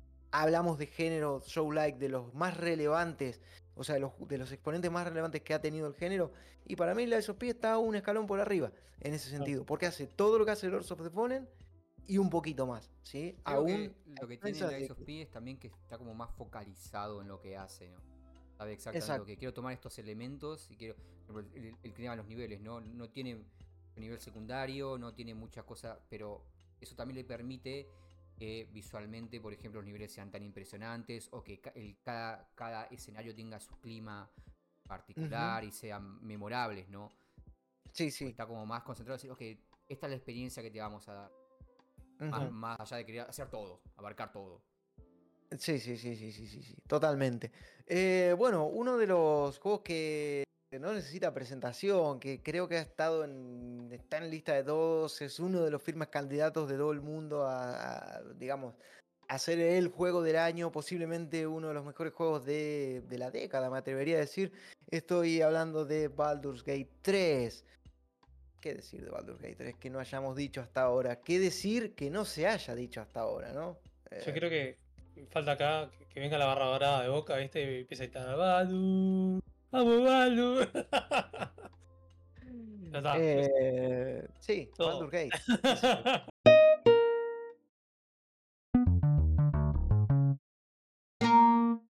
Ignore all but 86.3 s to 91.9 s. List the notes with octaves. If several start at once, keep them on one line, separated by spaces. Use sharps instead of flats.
D#5
A#4
B3
F2
D3
D#2
D3
D2
D1
G#2
C#3
A#3 A#4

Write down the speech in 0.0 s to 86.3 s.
hablamos de género show-like, de los más relevantes, o sea, de los, de los, exponentes más relevantes que ha tenido el género. Y para mí Lies of P está un escalón por arriba en ese sentido, porque hace todo lo que hace Lords of the Fallen y un poquito más, ¿sí? Aún lo que tiene Lies of P es también que está como más focalizado en lo que hace, ¿no? Sabe exactamente lo que quiero tomar estos elementos y quiero el, el que los niveles, ¿no? No tiene nivel secundario, no tiene muchas cosas, pero eso también le permite que visualmente, por ejemplo, los niveles sean tan impresionantes o que el, cada, cada, escenario tenga su clima particular y sean memorables, ¿no? Sí, sí. Está como más concentrado en decir, ok, esta es la experiencia que te vamos a dar. más, allá de querer hacer todo, abarcar todo. Sí, sí, sí, sí, sí, sí, sí, totalmente. Eh, bueno, uno de los juegos que no necesita presentación, que creo que ha estado en, está en lista de todos, es uno de los firmes candidatos de todo el mundo a, digamos, a ser el juego del año, posiblemente uno de los mejores juegos de, la década, me atrevería a decir. Estoy hablando de Baldur's Gate 3. ¿Qué decir de Baldur's Gate 3 que no hayamos dicho hasta ahora? ¿Qué decir que no se haya dicho hasta ahora, no? Yo creo que falta acá que, venga la barra dorada de boca, ¿viste? Y empieza a estar Baldur. ¡Vamos, Baldur! eh, sí, Baldur Gate.